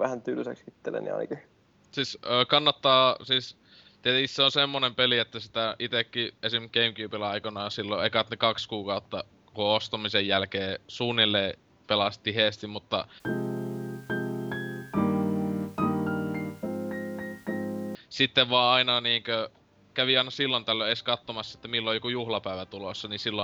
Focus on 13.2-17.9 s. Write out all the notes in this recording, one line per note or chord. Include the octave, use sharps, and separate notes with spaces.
C3 F3 G#3 G6
C3 F3 G#3 G6
G#6
G2 D#3 G3 A#3 D6
G2 D#3 G3 A#3 D#6
F6
C7
G#2 F3 C4
A#6
A#6
G#2 F3 C4 A#6